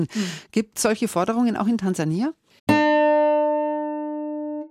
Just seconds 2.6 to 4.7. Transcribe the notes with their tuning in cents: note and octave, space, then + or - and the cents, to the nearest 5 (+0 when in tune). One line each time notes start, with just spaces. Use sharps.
D4 +35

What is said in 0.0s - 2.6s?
Mhm. Gibt solche Forderungen auch in Tansania?